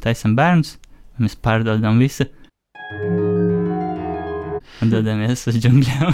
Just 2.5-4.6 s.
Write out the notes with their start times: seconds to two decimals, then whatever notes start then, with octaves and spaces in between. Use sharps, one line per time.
2.75 G#5
2.90 G#2
3.02 F3
3.17 D#4
3.36 G6
3.49 D#2
3.65 F#4
3.81 F5
3.96 E2
4.14 G#5
4.27 C6
4.42 G#1